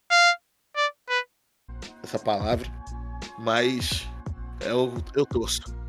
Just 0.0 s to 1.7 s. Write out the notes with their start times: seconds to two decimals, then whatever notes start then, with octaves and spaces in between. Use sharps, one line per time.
0.11 F5
0.76 D5
1.09 B4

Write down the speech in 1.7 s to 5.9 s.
essa palavra, mas eu, eu torço.